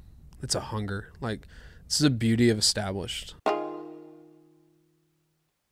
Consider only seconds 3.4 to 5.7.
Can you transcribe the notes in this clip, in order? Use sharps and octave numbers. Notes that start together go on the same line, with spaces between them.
D#3 F4 G#4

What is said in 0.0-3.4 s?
it's a hunger. Like, this is a beauty of established.